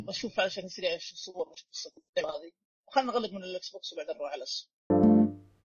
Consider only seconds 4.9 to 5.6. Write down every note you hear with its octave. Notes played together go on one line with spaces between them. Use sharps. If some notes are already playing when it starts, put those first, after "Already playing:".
Already playing: G2 F3 D4 A4 C5
A3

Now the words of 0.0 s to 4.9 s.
بشوف على شكل سريع إيش الصور إيش قصه اللعبة هذه. خلينا نغلق من الاكس بوكس وبعدين نروح على الس